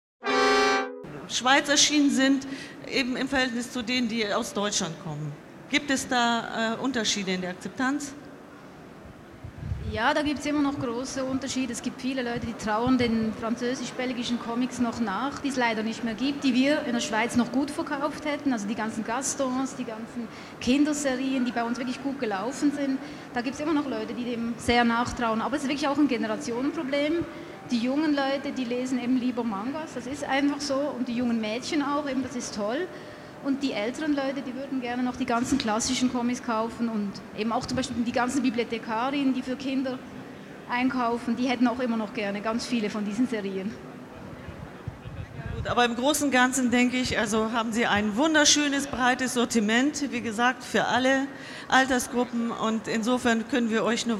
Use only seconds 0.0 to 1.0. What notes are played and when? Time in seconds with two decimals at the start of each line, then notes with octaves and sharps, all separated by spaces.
0.25 A3 C4 C#4 G4 G#4 B4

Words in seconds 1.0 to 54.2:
Schweiz erschienen sind, eben im Verhältnis zu denen, die aus Deutschland kommen? Gibt es da äh, Unterschiede in der Akzeptanz? Ja, da gibt es immer noch große Unterschiede. Es gibt viele Leute, die trauern den französisch-belgischen Comics noch nach, die es leider nicht mehr gibt, die wir in der Schweiz noch gut verkauft hätten. Also die ganzen Gastons, die ganzen Kinderserien, die bei uns wirklich gut gelaufen sind. Da gibt es immer noch Leute, die dem sehr nachtrauen. Aber es ist wirklich auch ein Generationenproblem. Die jungen Leute, die lesen eben lieber Mangas, das ist einfach so. Und die jungen Mädchen auch, eben, das ist toll. Und die älteren Leute, die würden gerne noch die ganzen klassischen Comics kaufen und eben auch zum Beispiel die ganzen Bibliothekarinnen, die für Kinder einkaufen, die hätten auch immer noch gerne ganz viele von diesen Serien. Gut, aber im Großen und Ganzen denke ich, also haben Sie ein wunderschönes, breites Sortiment, wie gesagt, für alle Altersgruppen und insofern können wir euch nur